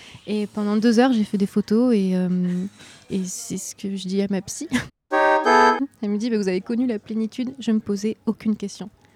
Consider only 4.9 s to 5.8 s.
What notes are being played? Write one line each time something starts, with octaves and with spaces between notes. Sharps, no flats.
D#4 G4 C#5
B3 E4 G#4 A4 G6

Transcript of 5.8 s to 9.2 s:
Elle me dit, Bah, vous avez connu la plénitude, je me posais aucune question.